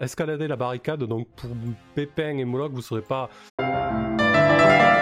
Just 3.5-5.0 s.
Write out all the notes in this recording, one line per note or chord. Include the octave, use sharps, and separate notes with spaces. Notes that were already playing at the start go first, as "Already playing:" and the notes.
C3 F5
C2
A2
A2
G2 D5
D3 E5
E3 D5
E5
G3 F5
A#3 D5